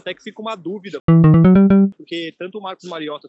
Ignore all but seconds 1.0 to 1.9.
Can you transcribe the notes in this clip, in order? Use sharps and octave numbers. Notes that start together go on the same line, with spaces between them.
E3
D#3
E3
F#3
G3
G3